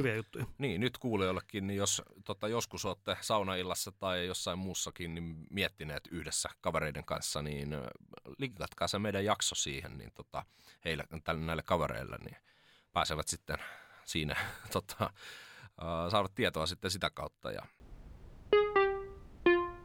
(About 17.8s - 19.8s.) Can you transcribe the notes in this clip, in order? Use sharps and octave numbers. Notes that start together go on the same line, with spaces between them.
G#4
G4
F4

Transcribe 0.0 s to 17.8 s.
hyviä juttuja. Niin, nyt kuulijoillekin, niin jos tota, joskus olette saunaillassa tai jossain muussakin niin miettineet yhdessä kavereiden kanssa, niin linkatkaa se meidän jakso siihen, niin tota, heille, tälle, näille kavereille, niin pääsevät sitten siinä, tota, saavat tietoa sitten sitä kautta ja